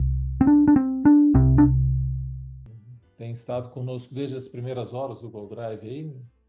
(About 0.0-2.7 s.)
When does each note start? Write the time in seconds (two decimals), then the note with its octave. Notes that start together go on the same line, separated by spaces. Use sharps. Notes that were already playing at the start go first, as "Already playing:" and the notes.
Already playing: C2
0.41 C4
0.47 D4
0.68 D4
0.76 C4
1.05 D4
1.34 C2 C3 C4
1.58 D4